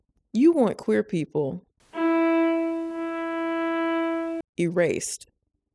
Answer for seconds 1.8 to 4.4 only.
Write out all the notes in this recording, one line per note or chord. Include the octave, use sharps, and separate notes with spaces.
E4
E4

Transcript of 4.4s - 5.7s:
erased.